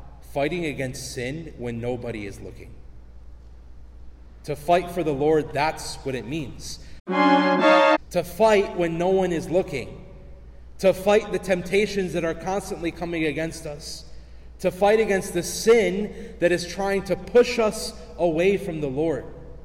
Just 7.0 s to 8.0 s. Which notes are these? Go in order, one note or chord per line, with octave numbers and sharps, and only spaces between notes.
F#3 C#4 D4 G#5 C6
D#4 C#5 D#5 F5 A5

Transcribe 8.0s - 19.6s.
To fight when no one is looking. To fight the temptations that are constantly coming against us. To fight against the sin that is trying to push us away from the Lord